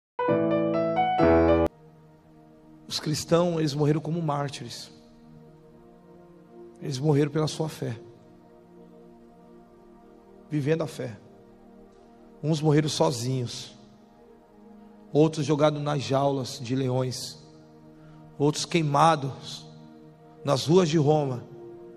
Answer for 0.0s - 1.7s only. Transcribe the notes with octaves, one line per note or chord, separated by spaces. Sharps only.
B4
A2 E3 D5
D5
E5
F#5
E2 E3 E5
D5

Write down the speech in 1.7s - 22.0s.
os cristãos, eles morreram como mártires. Eles morreram pela sua fé. Vivendo a fé. Uns morreram sozinhos outros jogados nas jaulas de leões, outros queimados nas ruas de Roma,